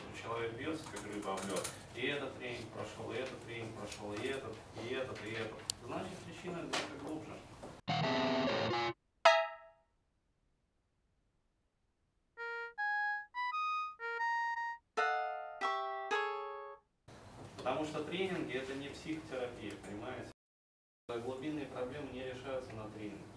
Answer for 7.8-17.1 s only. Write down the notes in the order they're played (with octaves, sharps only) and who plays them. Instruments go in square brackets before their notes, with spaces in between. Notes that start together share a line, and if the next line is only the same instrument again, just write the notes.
[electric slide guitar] D#3 F5 F#5
B3 C4 G4 G#4 E5 A5
A2 G4 A4 A#4 C5 C#5
F4 G#5
[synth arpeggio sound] E5 G#5 A#5 D#6
[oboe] A#4
G#5
B5
D#6
A#4
A#5
A#5
[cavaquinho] A4 D#5 F5 F#5
G4 E5 C#6
G#4 A4 C5 C#5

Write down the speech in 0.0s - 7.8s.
человек бьется, как рыба об лед, и этот тренинг прошел, и этот тренинг прошел, и этот, и этот, и этот. Значит, причина где-то глубже.